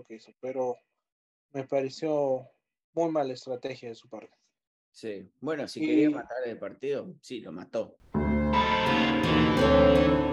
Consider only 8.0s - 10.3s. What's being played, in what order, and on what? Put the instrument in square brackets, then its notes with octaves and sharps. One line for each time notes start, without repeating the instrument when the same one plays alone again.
[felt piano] D2 [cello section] C5
[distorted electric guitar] D#4 A4 [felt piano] B5
[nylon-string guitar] D#2 C#3 [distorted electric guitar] B3 F4
[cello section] D#2 D3 [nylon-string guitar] B2 [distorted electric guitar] E3
[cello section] D2 D3 [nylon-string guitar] C4 A4 C#5
[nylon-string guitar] D4 D#4 [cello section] A4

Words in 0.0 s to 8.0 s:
que hizo, pero me pareció muy mala estrategia de su parte. Sí, bueno, si quería matar el partido, sí, lo mató